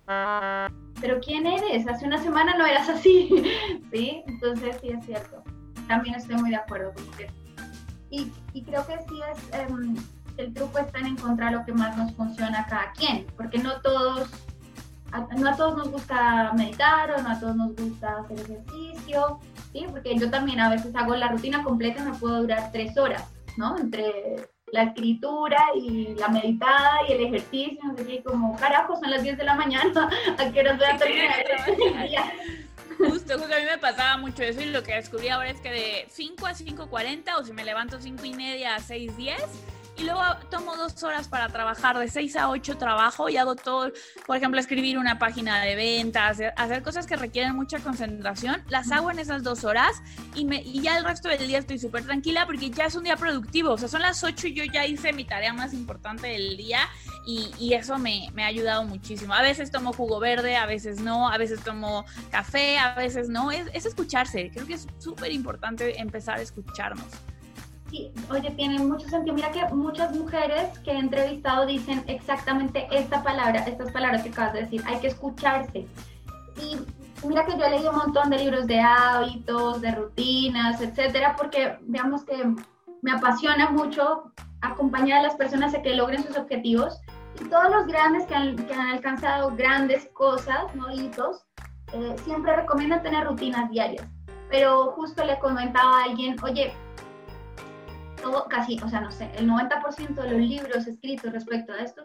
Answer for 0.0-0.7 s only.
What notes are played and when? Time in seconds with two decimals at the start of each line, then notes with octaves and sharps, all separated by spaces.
0.09 G3
0.25 G#3
0.40 G3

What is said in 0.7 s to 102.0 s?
pero ¿quién eres? Hace una semana no eras así, ¿sí? Entonces sí es cierto. También estoy muy de acuerdo con usted. Y, y creo que sí es, um, el truco está en encontrar lo que más nos funciona a cada quien, porque no todos, no a todos nos gusta meditar o no a todos nos gusta hacer ejercicio, ¿sí? Porque yo también a veces hago la rutina completa y me puedo durar tres horas, ¿no? Entre la escritura y la meditada y el ejercicio, no sé qué, como carajo, son las 10 de la mañana, ¿a qué horas voy a terminar Justo, justo a mí me pasaba mucho eso y lo que descubrí ahora es que de 5 a 5.40 o si me levanto 5 y media a 6.10 y luego tomo dos horas para trabajar, de 6 a 8 trabajo y hago todo, por ejemplo, escribir una página de ventas, hacer cosas que requieren mucha concentración, las hago en esas dos horas y, me, y ya el resto del día estoy súper tranquila porque ya es un día productivo, o sea, son las 8 y yo ya hice mi tarea más importante del día y, y eso me, me ha ayudado muchísimo. A veces tomo jugo verde, a veces no, a veces tomo café, a veces no, es, es escucharse, creo que es súper importante empezar a escucharnos. Sí, oye, tiene mucho sentido. Mira que muchas mujeres que he entrevistado dicen exactamente esta palabra, estas palabras que acabas de decir, hay que escucharse. Y mira que yo he leído un montón de libros de hábitos, de rutinas, etcétera, porque veamos que me apasiona mucho acompañar a las personas a que logren sus objetivos. Y todos los grandes que han, que han alcanzado grandes cosas, ¿no? hitos, eh, siempre recomiendan tener rutinas diarias. Pero justo le comentaba a alguien, oye, todo, casi, o sea, no sé, el 90% de los libros escritos respecto a esto